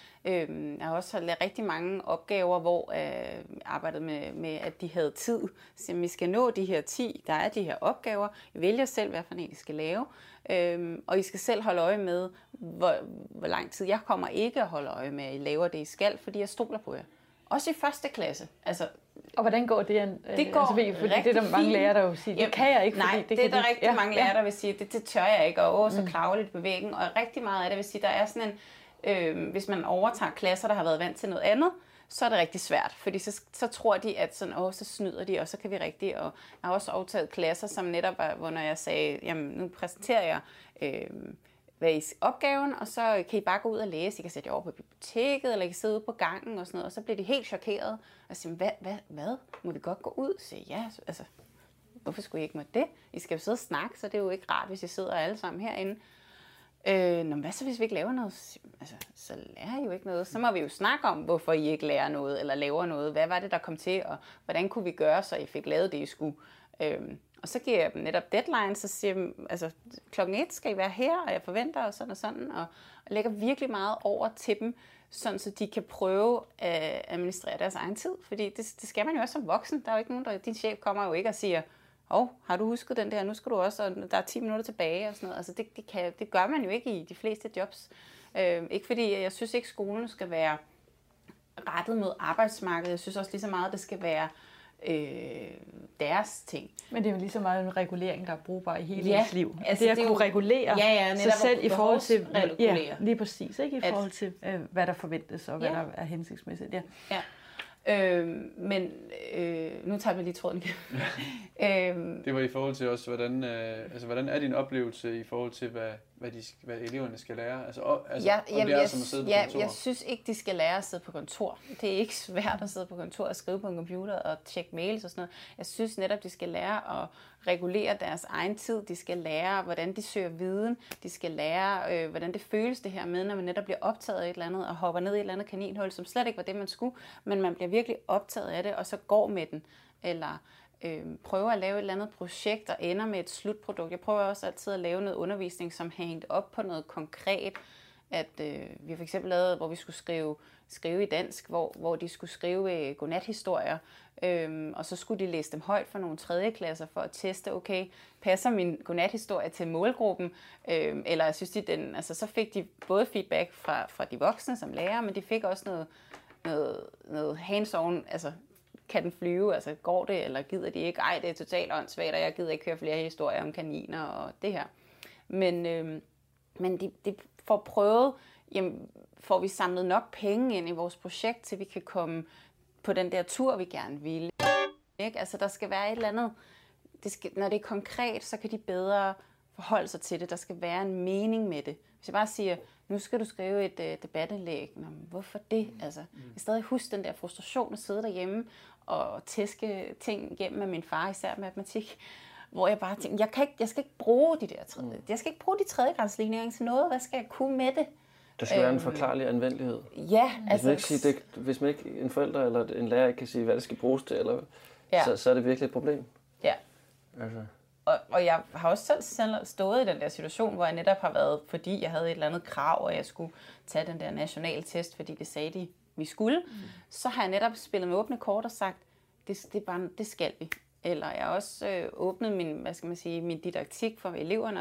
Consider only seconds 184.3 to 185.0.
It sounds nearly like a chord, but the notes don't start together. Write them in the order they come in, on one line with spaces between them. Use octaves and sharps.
D4 G4 C#5